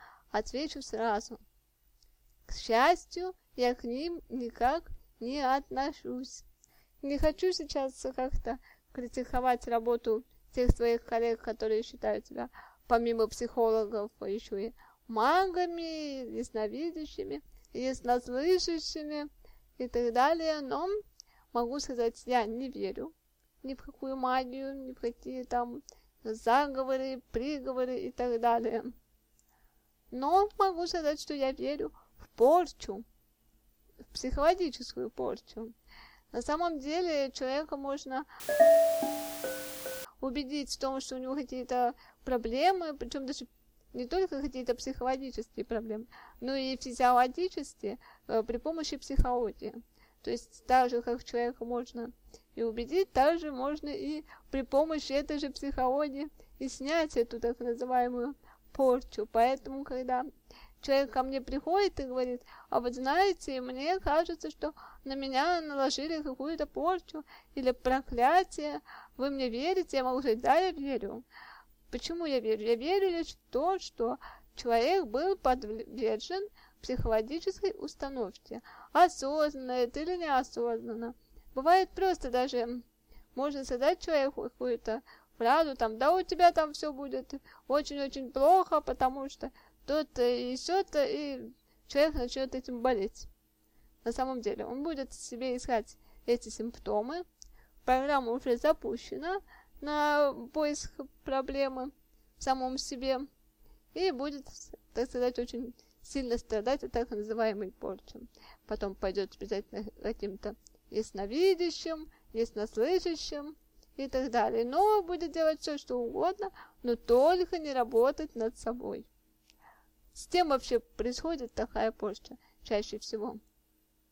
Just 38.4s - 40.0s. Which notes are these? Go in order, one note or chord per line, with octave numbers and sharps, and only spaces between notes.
D5
D4 E5
D4
C5
C5